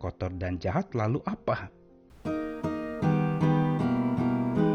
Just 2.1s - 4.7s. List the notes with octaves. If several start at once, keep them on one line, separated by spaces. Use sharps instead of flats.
A#3 D#4 A#4 D#5
A#3 D#4 A#4 D#5
D#3 G3 B3 G4
D#3 G3 B3 G4
B2 G3 A#3 E4 A#4
B2 G3 A#3 E4 A#4
E3 G#3 D#4 G4 B4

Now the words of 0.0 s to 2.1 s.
kotor dan jahat, lalu apa?